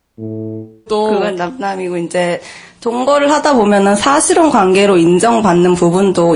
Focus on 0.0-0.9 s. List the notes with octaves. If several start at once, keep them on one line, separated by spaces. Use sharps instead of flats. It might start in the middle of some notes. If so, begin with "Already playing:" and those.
A2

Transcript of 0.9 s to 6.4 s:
또 그건 남남이고 이제 동거를 하다 보면은 사실혼 관계로 인정받는 부분도